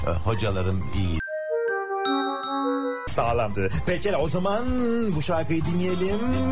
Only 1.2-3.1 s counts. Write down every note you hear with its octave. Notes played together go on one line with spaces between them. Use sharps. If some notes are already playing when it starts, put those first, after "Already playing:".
Already playing: G6
D#5
A#4
G4 G6
G4
C#4 E6
C#4
C#4 E6
B4
B4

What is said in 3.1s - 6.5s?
Sağlamdı. Peki o zaman bu şarkıyı dinleyelim.